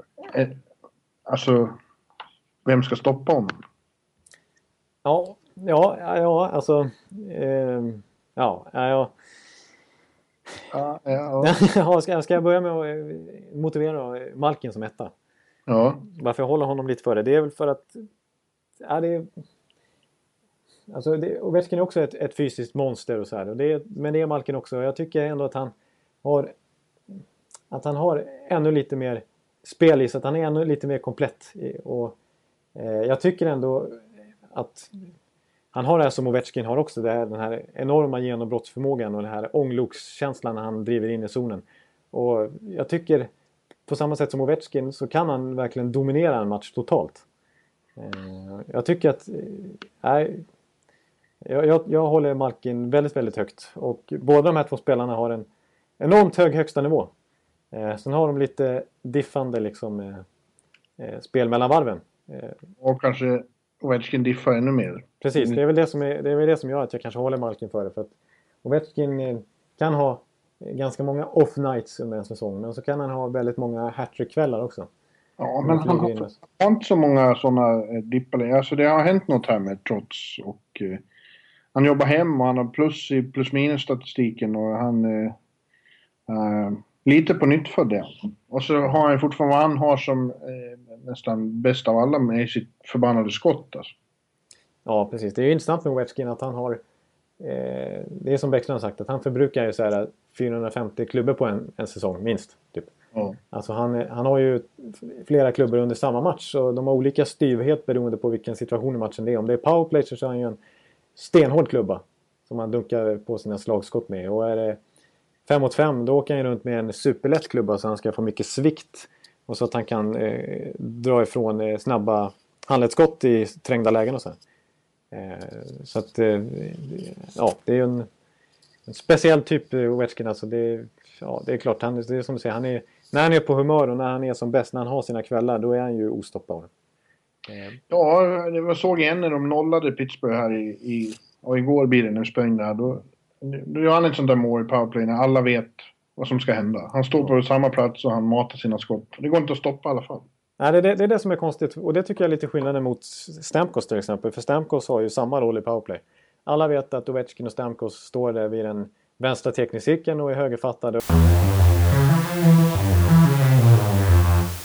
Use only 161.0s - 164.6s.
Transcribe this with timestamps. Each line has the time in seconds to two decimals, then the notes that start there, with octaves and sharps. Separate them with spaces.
161.10 E2
161.25 F2
161.42 G2
161.59 F2
161.75 F2
161.92 C#3
162.09 E3
162.25 F3
162.42 E3
162.58 E3
162.75 G2
162.92 F2
163.08 E3
163.25 C#3
163.41 C3
163.58 A#2
163.75 G#2
163.91 G2
164.08 F2
164.24 F2